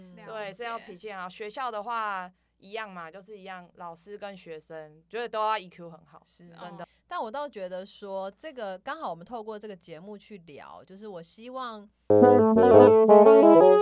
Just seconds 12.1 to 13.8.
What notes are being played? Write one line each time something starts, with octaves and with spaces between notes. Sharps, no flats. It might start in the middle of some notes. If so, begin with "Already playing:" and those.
Already playing: G#2
B3
A3
F#2 A3
B3
G#2 A3
B3
A3
G#3 A3
A3 C#4
G#3 E4
E3
F#3 G#4